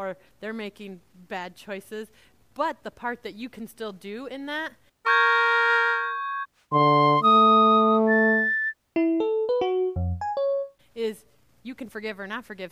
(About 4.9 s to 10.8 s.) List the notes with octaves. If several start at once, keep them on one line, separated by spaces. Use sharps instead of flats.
A#4 C#6 G6 G#6
D3 C6
A3 D#6
A6
E4
A4
B4
F#4
F2
G#5
C#5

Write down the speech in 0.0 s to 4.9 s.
or they're making bad choices. But the part that you can still do in that